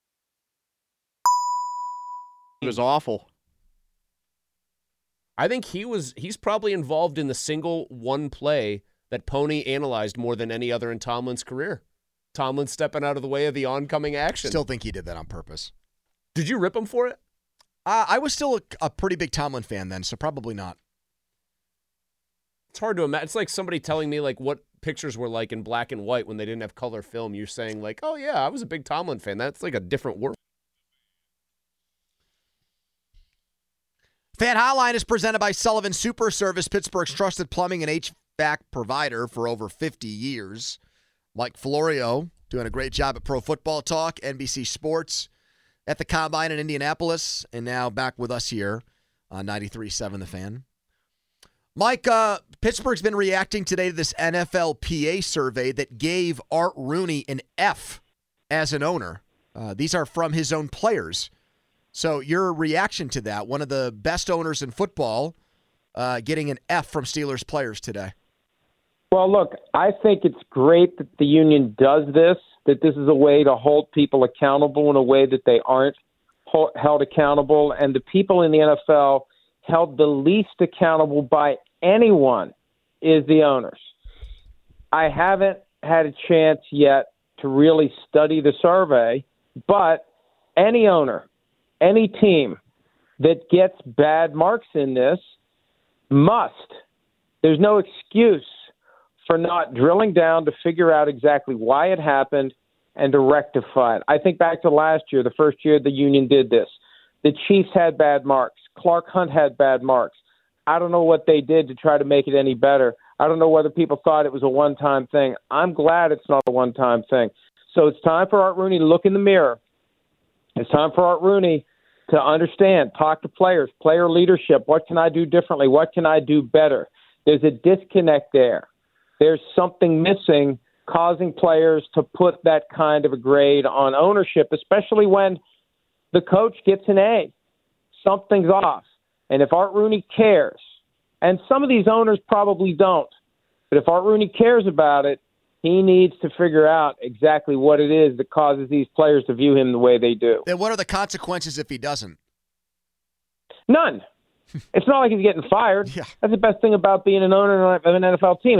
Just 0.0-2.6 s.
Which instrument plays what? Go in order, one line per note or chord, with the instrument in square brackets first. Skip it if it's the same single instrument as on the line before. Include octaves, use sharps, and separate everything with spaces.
[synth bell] B5